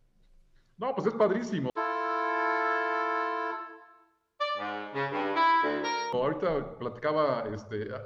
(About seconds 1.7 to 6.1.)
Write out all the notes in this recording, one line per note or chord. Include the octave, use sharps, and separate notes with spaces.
E4 F4 A4
D5
G#2
C#3
G2
E4
D2
A#4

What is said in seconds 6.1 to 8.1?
Ahorita platicaba este,